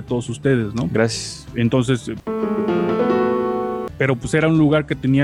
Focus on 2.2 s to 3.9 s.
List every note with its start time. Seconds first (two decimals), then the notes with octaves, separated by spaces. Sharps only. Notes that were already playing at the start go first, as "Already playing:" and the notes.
2.27 A3
2.43 G#3
2.58 G#3
2.68 F3
2.79 G#3
2.89 A3
2.99 B3
3.10 F#4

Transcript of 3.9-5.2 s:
pero pues era un lugar que tenía